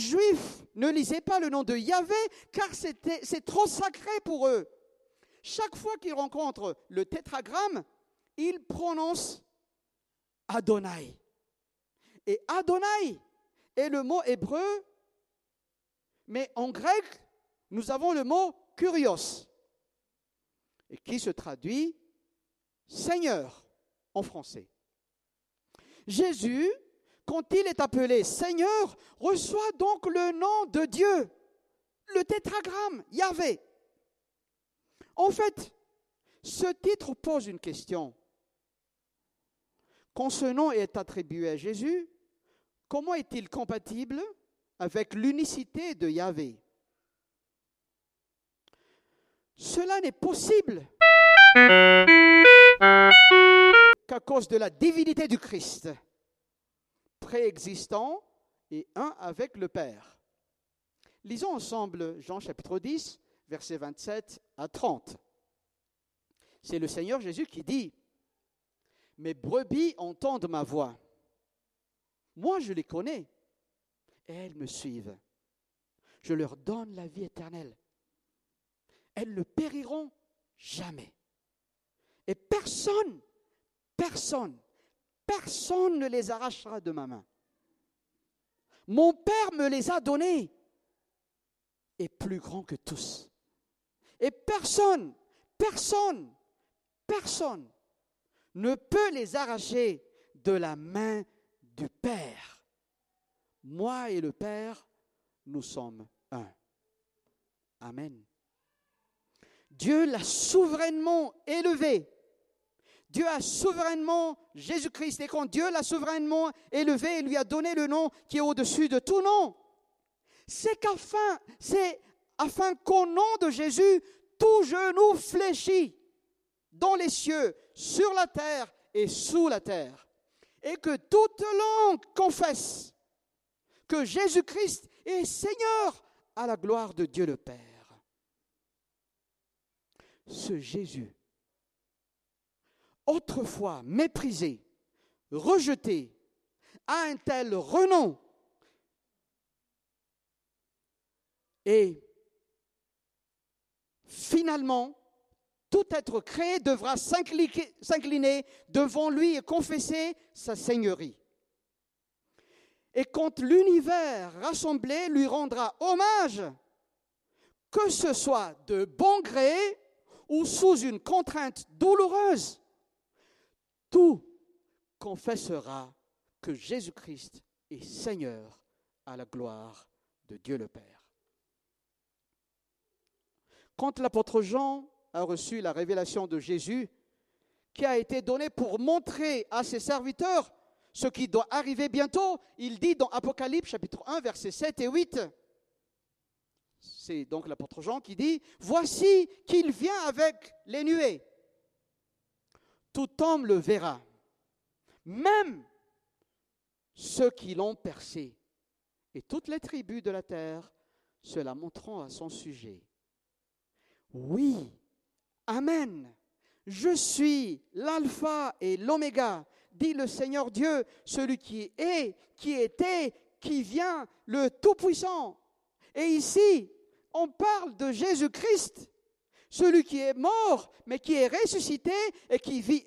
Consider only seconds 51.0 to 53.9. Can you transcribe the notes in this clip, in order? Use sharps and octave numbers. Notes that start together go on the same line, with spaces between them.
E5
G5
B3
F#3
E4
B4
G3
F#5
F#4
A#4